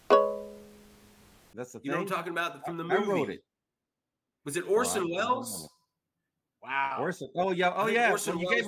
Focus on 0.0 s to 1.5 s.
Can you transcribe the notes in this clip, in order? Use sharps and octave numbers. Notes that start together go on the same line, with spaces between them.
G#3 B4 C#5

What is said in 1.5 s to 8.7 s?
That's the you thing? know what I'm talking about from the movie. I wrote it. Was it Orson oh, Welles? Wow. Orson. Oh yeah. Oh yeah. Orson you gave